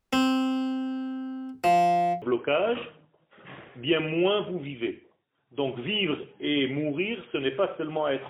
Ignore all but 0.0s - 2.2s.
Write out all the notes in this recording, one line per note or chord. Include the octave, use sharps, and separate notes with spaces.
C4
F3